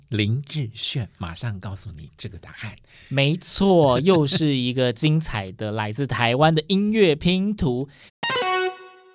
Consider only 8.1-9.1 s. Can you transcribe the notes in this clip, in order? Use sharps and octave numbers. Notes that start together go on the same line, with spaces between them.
A#5
C5
B4
F#4